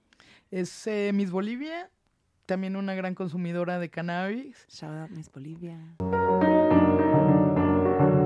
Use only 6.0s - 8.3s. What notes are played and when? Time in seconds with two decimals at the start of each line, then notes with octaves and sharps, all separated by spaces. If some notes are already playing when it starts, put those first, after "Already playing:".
Already playing: F#2
6.13 A#4
6.28 F#3
6.41 D#4
6.70 F#2 D4
6.99 D#4
7.13 D3 F#3
7.28 D4
7.56 F#2 D4
7.85 F#4
7.99 D3 F#3